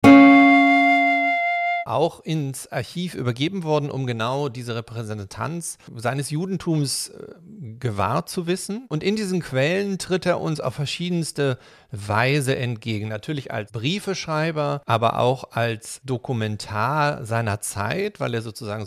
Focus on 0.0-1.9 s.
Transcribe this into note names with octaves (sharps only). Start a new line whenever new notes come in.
C#4 F5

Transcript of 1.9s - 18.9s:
auch ins Archiv übergeben wurden, um genau diese Repräsentanz seines Judentums äh, gewahr zu wissen. Und in diesen Quellen tritt er uns auf verschiedenste Weise entgegen. Natürlich als Briefeschreiber, aber auch als Dokumentar seiner Zeit, weil er sozusagen